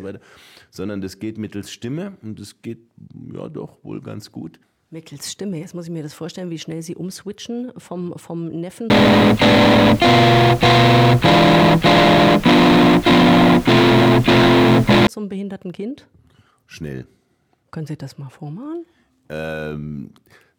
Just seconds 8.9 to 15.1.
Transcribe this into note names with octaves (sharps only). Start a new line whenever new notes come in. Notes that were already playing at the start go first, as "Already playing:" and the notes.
Already playing: A2 G#3 B3 D4
A2 G#3 B3 D4
B2 B3 F4
B2 B3 F4
E3 G#3 D4 F4
E3 G#3 D4 F4
F3 B3 D4 F4
F3 B3 D4 F4
B2 A3 C4 F4
B2 A3 C4 F4
B2 G#3 D4 F4